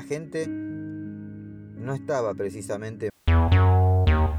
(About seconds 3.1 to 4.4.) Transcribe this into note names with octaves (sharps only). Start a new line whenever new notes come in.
E2
F#2
D#2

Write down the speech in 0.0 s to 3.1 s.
gente no estaba precisamente